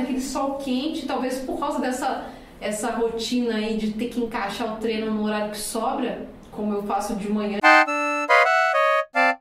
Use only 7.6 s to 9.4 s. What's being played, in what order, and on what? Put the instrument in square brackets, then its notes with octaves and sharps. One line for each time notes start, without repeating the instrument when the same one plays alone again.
[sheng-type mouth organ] D#4 F#5 G5 A5 C6
D4 E6
B4 C#5 D#5 F5 B5 C6
E5 F#5
C#5 D#5
C4 D5 F5 A5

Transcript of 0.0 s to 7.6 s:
Naquele sol quente, talvez por causa dessa essa rotina aí de ter que encaixar o treino no horário que sobra, como eu faço de manhã